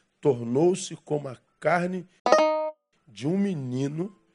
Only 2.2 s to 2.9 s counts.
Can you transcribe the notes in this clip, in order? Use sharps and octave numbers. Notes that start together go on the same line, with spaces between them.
B3
D#5
D#4